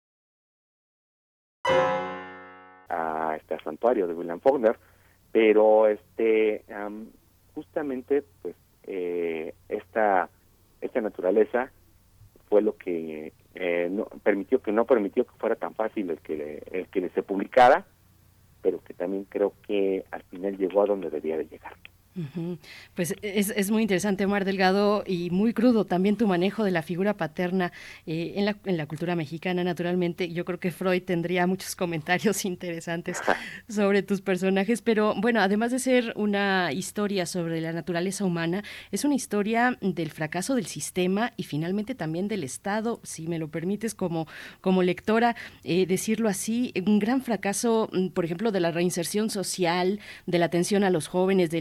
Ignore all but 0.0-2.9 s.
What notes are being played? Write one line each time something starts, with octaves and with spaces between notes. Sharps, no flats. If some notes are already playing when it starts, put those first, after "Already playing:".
F#2 C5 B5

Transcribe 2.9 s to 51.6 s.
a este santuario de William Faulkner, pero este, justamente, pues, eh, esta, esta naturaleza fue lo que eh, no, permitió que no permitió que fuera tan fácil el que el que se publicara pero que también creo que al final llegó a donde debía de llegar. Pues es, es, muy interesante, Omar Delgado, y muy crudo también tu manejo de la figura paterna eh, en, la, en la cultura mexicana, naturalmente. Yo creo que Freud tendría muchos comentarios interesantes sobre tus personajes, pero bueno, además de ser una historia sobre la naturaleza humana, es una historia del fracaso del sistema y finalmente también del Estado, si me lo permites como, como lectora, eh, decirlo así, un gran fracaso, mm, por ejemplo, de la reinserción social, de la atención a los jóvenes, de